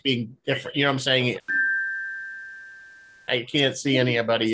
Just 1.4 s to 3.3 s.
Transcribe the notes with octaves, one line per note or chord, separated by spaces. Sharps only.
G6 A6